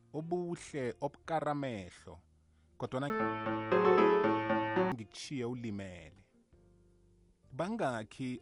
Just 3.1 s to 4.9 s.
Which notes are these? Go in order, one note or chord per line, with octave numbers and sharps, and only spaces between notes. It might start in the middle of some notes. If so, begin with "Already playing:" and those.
Already playing: A3 A4
A2
A2
F#3 G#4 C5
F#4 A4
A3 E4 G#4
A2
A2
F#3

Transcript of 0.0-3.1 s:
obuhle obukaramehlo kodwana